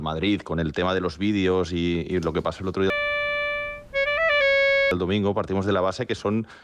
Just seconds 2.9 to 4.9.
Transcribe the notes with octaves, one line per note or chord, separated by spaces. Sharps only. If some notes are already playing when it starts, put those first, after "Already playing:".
Already playing: D5
C#5
D5
E5
D5
C#5